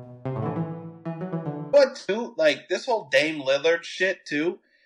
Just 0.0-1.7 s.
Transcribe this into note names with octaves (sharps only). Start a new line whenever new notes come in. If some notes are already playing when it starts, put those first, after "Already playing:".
Already playing: B2
C3
A2
D3
E3
E3
E3
F#3
E3
D3